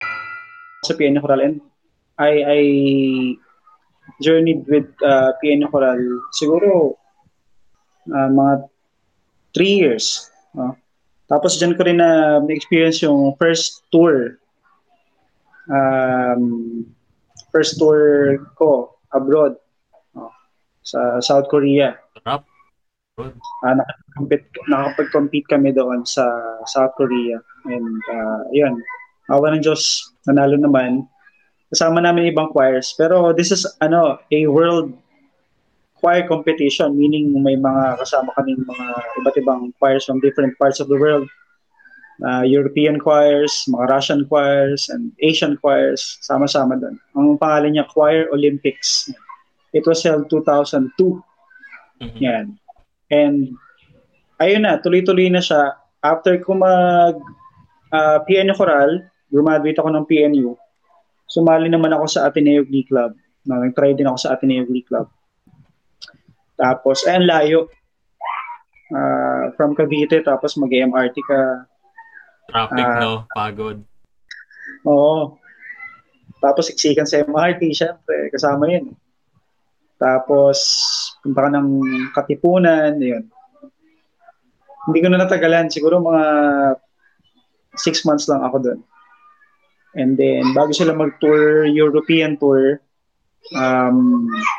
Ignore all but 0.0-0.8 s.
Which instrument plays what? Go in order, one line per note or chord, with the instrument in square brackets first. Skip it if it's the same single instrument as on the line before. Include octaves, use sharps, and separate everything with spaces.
[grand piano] E6 F6 B6 D7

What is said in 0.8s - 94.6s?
sa PNO Choral and I I journeyed with uh, PNO Choral siguro ah, mga three years. no? Tapos dyan ko rin na na-experience yung first tour. Um, first tour ko abroad. no? Sa South Korea. Sarap. Uh, nakapag-compete, nakapag-compete kami doon sa South Korea. And uh, yun, awa ng Diyos, nanalo naman. Kasama namin ibang choirs. Pero this is ano, a world choir competition, meaning may mga kasama kaming mga iba't ibang choirs from different parts of the world. Uh, European choirs, mga Russian choirs, and Asian choirs, sama-sama doon. Ang pangalan niya, Choir Olympics. It was held 2002. Mhm. Yan. And ayun na, tuloy-tuloy na siya. After ko mag uh, PNU Choral, graduate ako ng PNU. Sumali naman ako sa Ateneo Glee Club. Nag-try din ako sa Ateneo Glee Club. Tapos, ayun, layo. Uh, from Cavite, tapos mag-MRT ka. Traffic, Ah. no? Pagod. Oo. Tapos, siksikan sa MRT, syempre. Kasama yun. Tapos, ka ng Katipunan, yun. Hindi ko na natagalan. Siguro mga six months lang ako doon. And then, bago sila mag-tour, European tour, um,